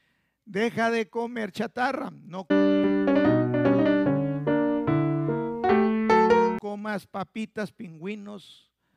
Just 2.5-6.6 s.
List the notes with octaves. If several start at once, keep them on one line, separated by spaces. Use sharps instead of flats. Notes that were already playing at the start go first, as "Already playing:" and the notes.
Already playing: G3 D4
G3
C#4
D4
B2 D#4
D4
G3 C#4
D#4
D4
D3 C#4
A#3 D4
D3 E4
A#3
F#4
A3 G4
F#3 A4
A#4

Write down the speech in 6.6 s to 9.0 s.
comas papitas, pingüinos,